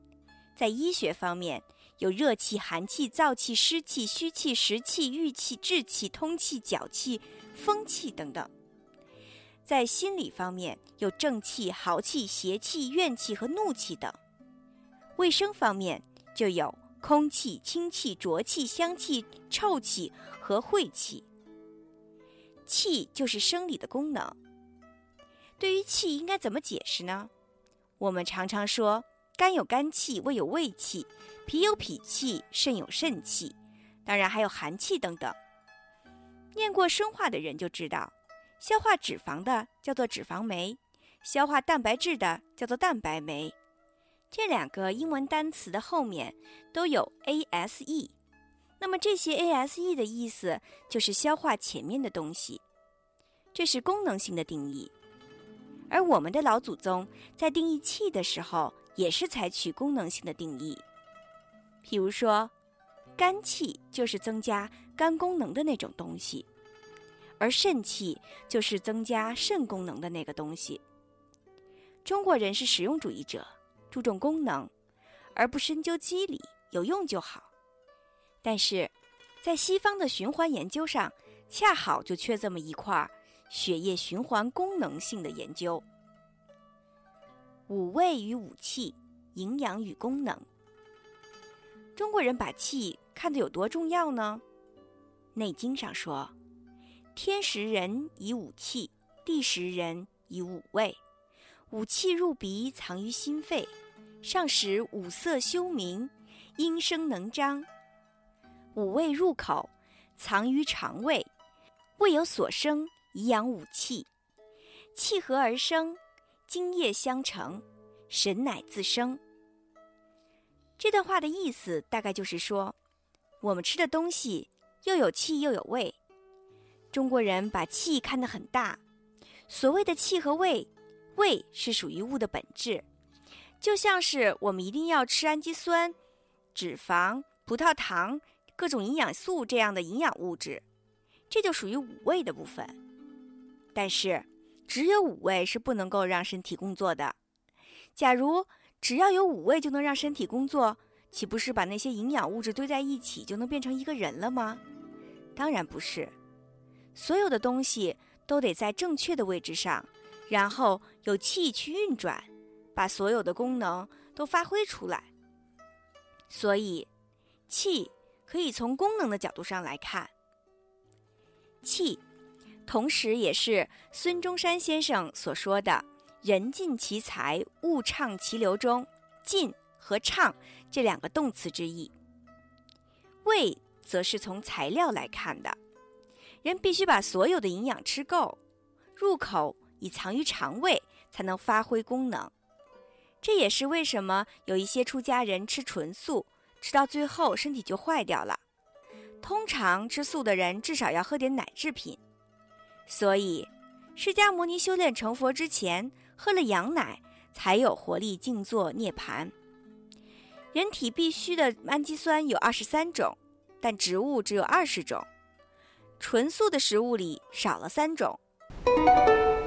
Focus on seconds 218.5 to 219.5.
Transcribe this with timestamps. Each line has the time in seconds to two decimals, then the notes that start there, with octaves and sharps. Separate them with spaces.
218.67 B4
218.77 D#4
218.87 F#5
218.97 D5
219.07 A4